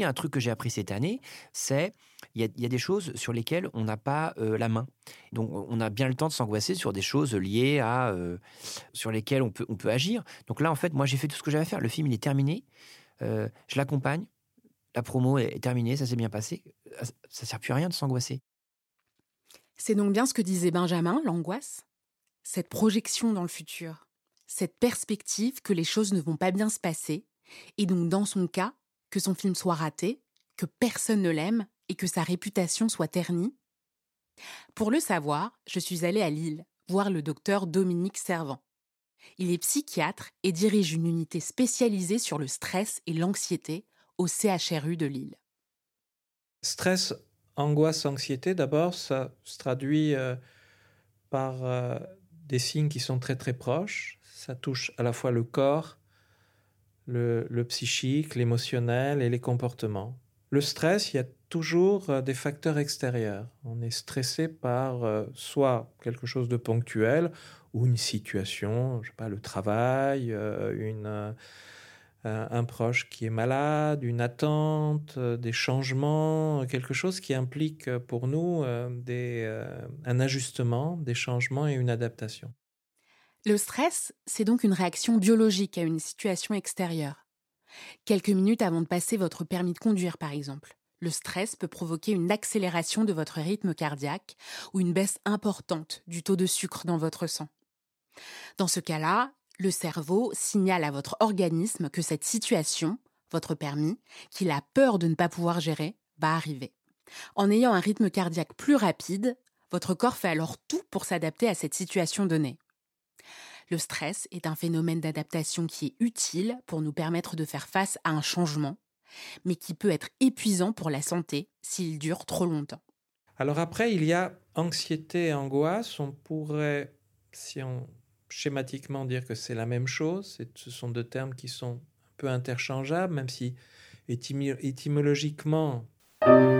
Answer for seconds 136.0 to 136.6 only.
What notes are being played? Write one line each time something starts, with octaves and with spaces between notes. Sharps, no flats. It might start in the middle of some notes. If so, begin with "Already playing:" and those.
D#5
C3 D5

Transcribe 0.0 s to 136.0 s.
un truc que j'ai appris cette année, c'est il y, a, des choses sur lesquelles on n'a pas euh, la main. Donc on a bien le temps de s'angoisser sur des choses liées à euh, sur lesquelles on peut on peut agir. Donc là en fait moi j'ai fait tout ce que j'avais à faire. Le film il est terminé, euh, je l'accompagne, la promo est terminée, ça s'est bien passé. Ça sert plus à rien de s'angoisser. C'est donc bien ce que disait Benjamin, l'angoisse, cette projection dans le futur, cette perspective que les choses ne vont pas bien se passer et donc dans son cas, que son film soit raté, que personne ne l'aime et que sa réputation soit ternie Pour le savoir, je suis allée à Lille, voir le docteur Dominique Servant. Il est psychiatre et dirige une unité spécialisée sur le stress et l'anxiété au CHRU de Lille. Stress, angoisse, anxiété, d'abord, ça se traduit euh, par euh, des signes qui sont très très proches. Ça touche à la fois le corps, le, psychique, l'émotionnel et les comportements. Le stress, il y a toujours euh, des facteurs extérieurs. On est stressé par euh, soit quelque chose de ponctuel ou une situation, je sais pas, le travail, euh, une, un proche qui est malade, une attente, des changements, quelque chose qui implique pour nous un ajustement, des changements et une adaptation. Le stress, c'est donc une réaction biologique à une situation extérieure. Quelques minutes avant de passer votre permis de conduire, par exemple le stress peut provoquer une accélération de votre rythme cardiaque ou une baisse importante du taux de sucre dans votre sang. Dans ce cas-là, le cerveau signale à votre organisme que cette situation, votre permis, qu'il a peur de ne pas pouvoir gérer, va arriver. En ayant un rythme cardiaque plus rapide, votre corps fait alors tout pour s'adapter à cette situation donnée. Le stress est un phénomène d'adaptation qui est utile pour nous permettre de faire face à un changement mais qui peut être épuisant pour la santé s'il dure trop longtemps. Alors après, il y a anxiété et angoisse. On pourrait, si on schématiquement dire que c'est la même chose, ce sont deux termes qui sont un peu interchangeables, même si étymologiquement